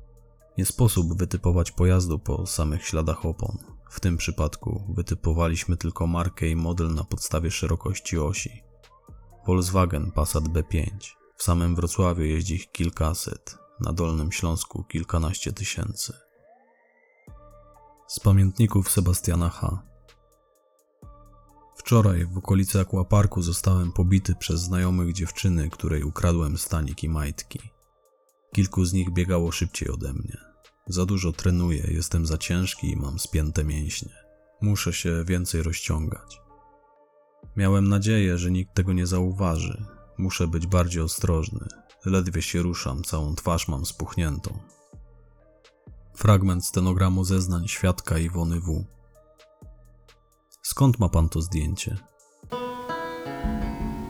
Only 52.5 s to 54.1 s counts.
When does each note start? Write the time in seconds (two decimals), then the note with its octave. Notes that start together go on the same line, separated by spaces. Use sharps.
52.52 B3
52.89 E4
53.25 C#3
53.44 A3
53.61 F#3 A3
53.80 A3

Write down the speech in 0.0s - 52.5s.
Nie sposób wytypować pojazdu po samych śladach opon. W tym przypadku wytypowaliśmy tylko markę i model na podstawie szerokości osi. Volkswagen Passat B5. W samym Wrocławiu jeździ ich kilkaset, na Dolnym Śląsku kilkanaście tysięcy. Z pamiętników Sebastiana H. Wczoraj w okolicy akwaparku zostałem pobity przez znajomych dziewczyny, której ukradłem stanik i majtki. Kilku z nich biegało szybciej ode mnie. Za dużo trenuję, jestem za ciężki i mam spięte mięśnie. Muszę się więcej rozciągać. Miałem nadzieję, że nikt tego nie zauważy. Muszę być bardziej ostrożny. Ledwie się ruszam, całą twarz mam spuchniętą. Fragment stenogramu zeznań świadka Iwony W. Skąd ma pan to zdjęcie?